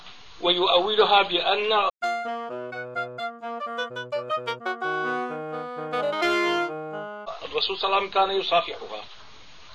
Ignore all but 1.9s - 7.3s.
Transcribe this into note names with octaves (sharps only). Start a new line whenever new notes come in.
A#3 F5
A#3
B2
B2 F#5
B2 F5
A#3 F5
A#3
D5
A#3
B4
B2
B4
B2 D5
D#5
B2
A#4
A#3
F#4
D#3 F#4
B3
D#3
B3
D#3
B3
G#3 D4
D#4
G#3 F4
D#3
D#3
G#3